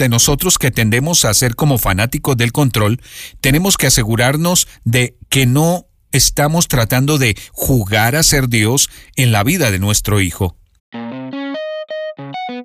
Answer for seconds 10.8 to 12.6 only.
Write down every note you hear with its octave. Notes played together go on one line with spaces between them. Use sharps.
A#2
C3
C#4
D#5
D#5
C#3
F#5
B3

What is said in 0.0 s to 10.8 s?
de nosotros que tendemos a ser como fanáticos del control, tenemos que asegurarnos de que no estamos tratando de jugar a ser Dios en la vida de nuestro hijo.